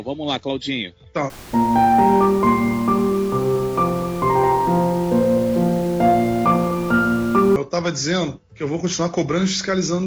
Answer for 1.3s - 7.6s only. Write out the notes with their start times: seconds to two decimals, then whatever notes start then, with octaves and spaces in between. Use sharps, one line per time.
1.53 A#2 A#5
1.76 G5
1.98 G3 A#5
2.21 D6
2.43 A#2 C6
2.88 G3 D6
3.32 C3 D6
3.77 F3 D6
4.22 C3 C6
4.29 A#5
4.35 G5
4.43 A#5
4.67 F3
5.11 A#2 C5
5.56 F3
6.00 A#2 F5
6.45 F3 D6
6.90 A#2 F6
7.35 G3 D6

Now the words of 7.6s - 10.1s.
eu estava dizendo que eu vou continuar cobrando e fiscalizando